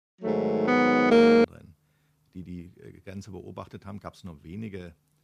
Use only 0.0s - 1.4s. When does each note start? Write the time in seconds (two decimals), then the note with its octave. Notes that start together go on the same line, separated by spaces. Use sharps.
0.21 G#2 D#3 F#3 A3
0.66 B3
1.11 A#3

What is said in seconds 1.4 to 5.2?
drin, die die äh, Grenze beobachtet haben. Gab es nur wenige